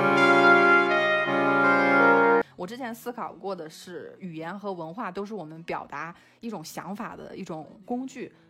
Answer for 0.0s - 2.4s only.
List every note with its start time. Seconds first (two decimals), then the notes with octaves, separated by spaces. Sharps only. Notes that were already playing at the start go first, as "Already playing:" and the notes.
Already playing: C#3 G3 C#4 F4
0.16 F5
0.52 F5
0.90 D#5
1.25 C#3 G3 C#4 F4
1.61 C5
1.98 A#4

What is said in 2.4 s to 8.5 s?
我之前思考过的是语言和文化都是我们表达一种想法的一种工具，